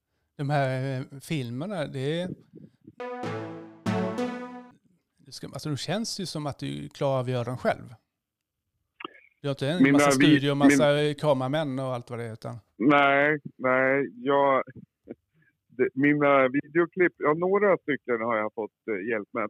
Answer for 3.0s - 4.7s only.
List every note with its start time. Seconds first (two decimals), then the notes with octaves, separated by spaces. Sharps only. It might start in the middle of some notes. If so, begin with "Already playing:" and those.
Already playing: B3
3.23 A2 E3
3.86 A2 F#3 A3
4.18 B3